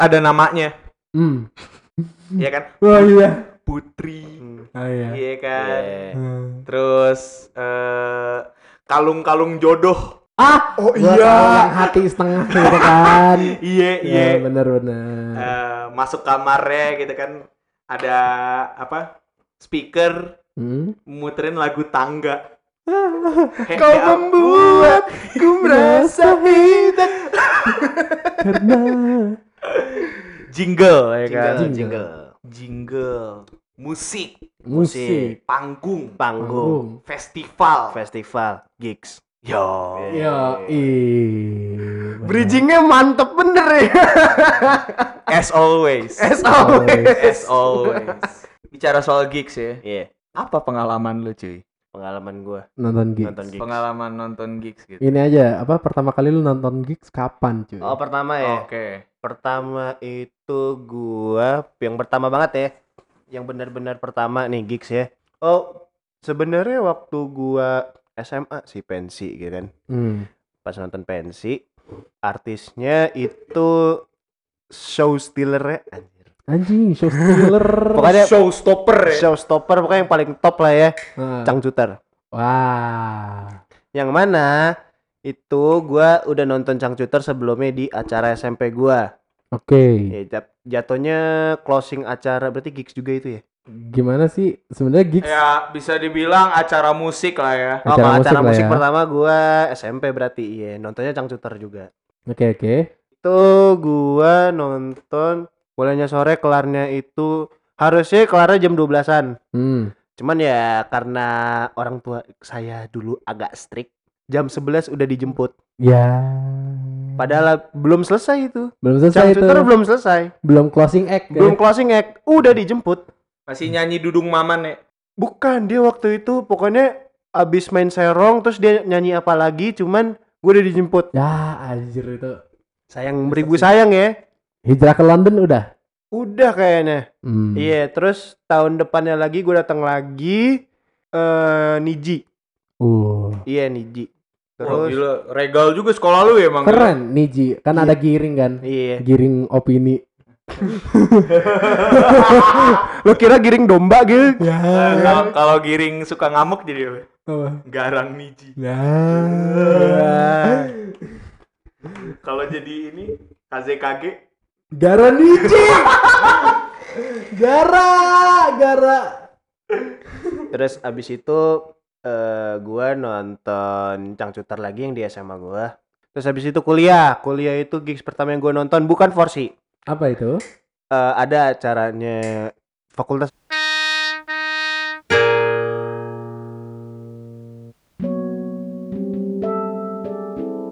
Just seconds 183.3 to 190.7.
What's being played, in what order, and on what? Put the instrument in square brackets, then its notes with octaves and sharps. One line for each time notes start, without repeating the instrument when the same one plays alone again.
[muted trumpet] D#4
D#4
[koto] A#2 A#3 G#4 A#4
[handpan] F#3 A#3 B3 C#5
G3 C4
G3
A4 E5
G#4 D5
C4 E4 A4